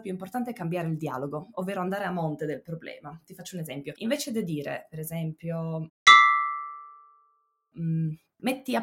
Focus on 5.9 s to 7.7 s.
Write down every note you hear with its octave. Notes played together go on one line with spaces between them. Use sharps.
D6 E6 B6 C7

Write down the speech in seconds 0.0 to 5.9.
più importante è cambiare il dialogo, ovvero andare a monte del problema. Ti faccio un esempio. Invece di dire, per esempio,